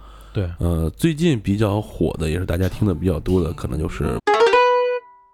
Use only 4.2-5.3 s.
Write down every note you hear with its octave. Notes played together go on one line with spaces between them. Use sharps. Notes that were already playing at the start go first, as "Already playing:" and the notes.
G#4
A3
A#4
G4
B4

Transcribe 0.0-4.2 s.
对，呃，最近比较火的，也是大家听的比较多的，可能就是